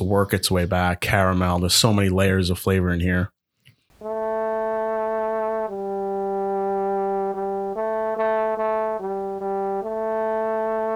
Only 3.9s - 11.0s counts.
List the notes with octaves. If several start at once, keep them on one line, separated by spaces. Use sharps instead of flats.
A3
G3
G3
A3
A3
A3
G3
G3
A3